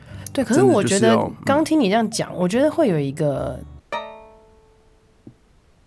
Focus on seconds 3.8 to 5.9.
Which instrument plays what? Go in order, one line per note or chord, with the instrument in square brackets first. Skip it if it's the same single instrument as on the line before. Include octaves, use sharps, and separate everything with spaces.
[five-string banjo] A3 A#5 [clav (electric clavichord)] D5 D#5